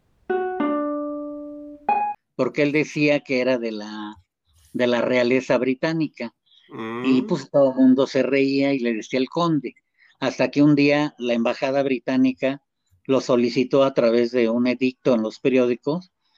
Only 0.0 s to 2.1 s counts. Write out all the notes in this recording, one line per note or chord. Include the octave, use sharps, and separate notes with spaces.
F#4
D4
G#5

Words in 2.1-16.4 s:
porque él decía que era de la, de la realeza británica. Y mm. pues todo el mundo se reía y le decía el conde. hasta que un día la embajada británica lo solicitó a través de un edicto en los periódicos